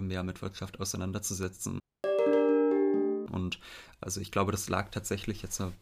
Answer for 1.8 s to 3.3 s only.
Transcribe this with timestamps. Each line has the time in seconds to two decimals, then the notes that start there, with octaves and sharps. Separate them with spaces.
2.04 G4 D5
2.19 A#4
2.26 D4
2.33 A#4
2.49 D4
2.71 G4
2.94 A3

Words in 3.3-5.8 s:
Und also ich glaube das lag tatsächlich jetzt